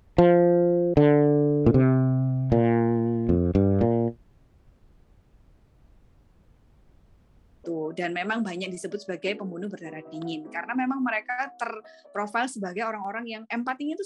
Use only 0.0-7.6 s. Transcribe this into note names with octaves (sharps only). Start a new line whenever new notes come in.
F3
D3
A#2
C3
A#2
F2
G2
A#2